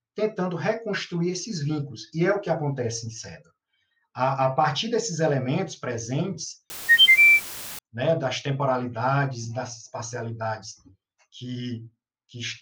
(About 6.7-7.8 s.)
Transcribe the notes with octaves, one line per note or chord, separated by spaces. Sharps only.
A#6
G7
C7
D7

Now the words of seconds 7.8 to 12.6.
né, das temporalidades, das espacialidades que, que